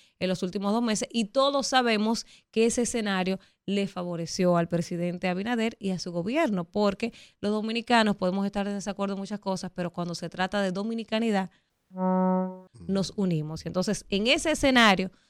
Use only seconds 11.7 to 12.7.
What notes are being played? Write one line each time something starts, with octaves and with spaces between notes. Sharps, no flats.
F#3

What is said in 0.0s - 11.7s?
en los últimos dos meses. Y todos sabemos que ese escenario le favoreció al presidente Abinader y a su gobierno, porque los dominicanos podemos estar en desacuerdo en muchas cosas, pero cuando se trata de dominicanidad,